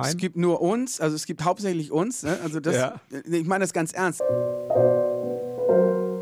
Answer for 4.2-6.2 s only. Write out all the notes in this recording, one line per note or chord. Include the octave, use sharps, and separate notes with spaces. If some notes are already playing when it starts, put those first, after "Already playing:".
Already playing: C5 D5
B2
D#5
B2 C5 D5
B3
B4
F#3 A#4 C5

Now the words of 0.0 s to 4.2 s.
Es gibt nur uns, also es gibt hauptsächlich uns. Ne? Also das, Ja. nee, ich meine das ganz ernst.